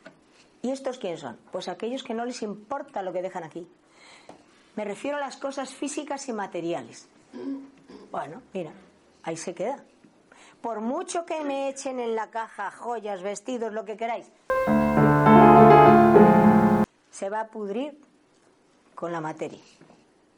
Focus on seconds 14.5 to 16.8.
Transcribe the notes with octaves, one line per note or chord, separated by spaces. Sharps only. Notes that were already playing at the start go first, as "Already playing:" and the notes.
Already playing: C5
D2
D3 A3
D2 A4
F4
G#4
D3 A3 F4
G#4
A2 F4
F3 G#3
A2